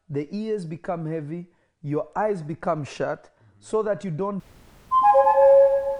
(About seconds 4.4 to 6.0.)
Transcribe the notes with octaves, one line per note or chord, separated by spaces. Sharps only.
C6
G#5
C#5
A5
C#5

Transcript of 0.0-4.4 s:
the ears become heavy, your eyes become shut, so that you don't